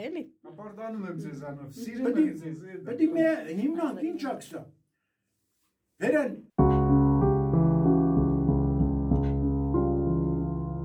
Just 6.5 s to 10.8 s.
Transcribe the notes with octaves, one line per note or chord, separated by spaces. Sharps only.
C#2 F#4
C#3
C#2 G4
E3
C#3 F#4
C#2
C#2
C#2
C#2
C#3
G3 F4
E3
C#3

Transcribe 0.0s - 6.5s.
է էլի։ Ապարտանում եմ ձեզանով, սիրում եմ ձեզ։ Պետք է մի հիմնանք ինչ ակսա։ Վերան